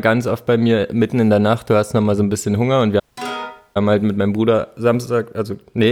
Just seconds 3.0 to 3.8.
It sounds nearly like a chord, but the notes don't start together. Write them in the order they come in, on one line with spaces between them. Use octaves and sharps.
B3 G#3 A#4